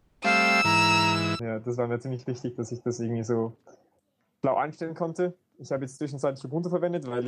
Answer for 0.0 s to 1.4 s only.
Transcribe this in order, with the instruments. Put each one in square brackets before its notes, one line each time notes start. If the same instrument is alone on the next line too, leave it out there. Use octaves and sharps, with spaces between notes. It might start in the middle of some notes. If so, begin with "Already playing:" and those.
[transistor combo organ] G3 A3 C4 [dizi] F5 [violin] E6
[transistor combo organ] G#2 E3 [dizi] A#5